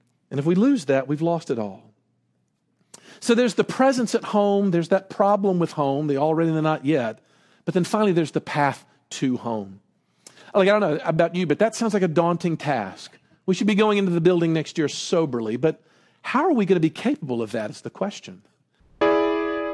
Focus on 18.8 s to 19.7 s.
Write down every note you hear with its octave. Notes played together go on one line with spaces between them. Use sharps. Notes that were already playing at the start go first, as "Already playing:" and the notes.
E4 G#4 D5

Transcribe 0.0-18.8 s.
And if we lose that, we've lost it all. So there's the presence at home, there's that problem with home, the already and the not yet. But then finally, there's the path to home. Like, I don't know about you, but that sounds like a daunting task. We should be going into the building next year soberly, but how are we going to be capable of that is the question.